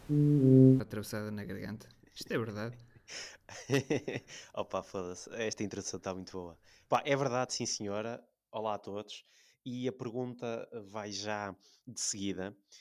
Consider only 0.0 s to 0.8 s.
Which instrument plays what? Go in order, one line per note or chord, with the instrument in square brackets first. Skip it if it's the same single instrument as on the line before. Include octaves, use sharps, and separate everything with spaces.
[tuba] D3
C3